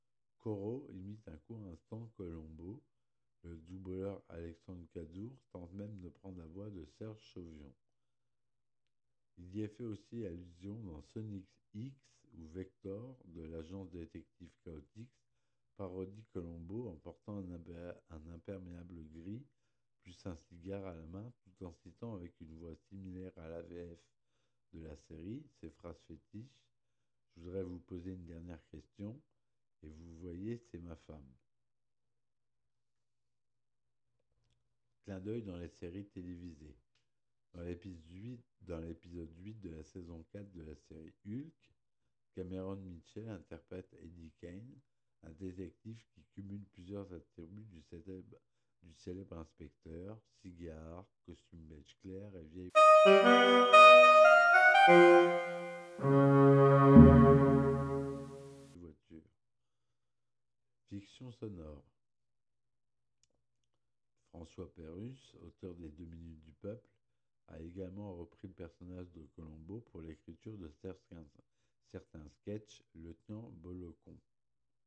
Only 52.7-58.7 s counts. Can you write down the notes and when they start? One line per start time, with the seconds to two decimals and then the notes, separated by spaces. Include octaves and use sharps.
52.76 D#5
53.06 G3
53.24 B3
53.73 D#5
54.02 D#5
54.24 F5
54.54 F#5
54.74 G5
54.88 F3
56.01 C#3
56.96 D#2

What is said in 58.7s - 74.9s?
voiture. Fiction sonore. François Pérus, auteur des Deux Minutes du Peuple, a également repris le personnage de Colombo pour l'écriture de certains, certains sketchs Lieutenant Bolocon.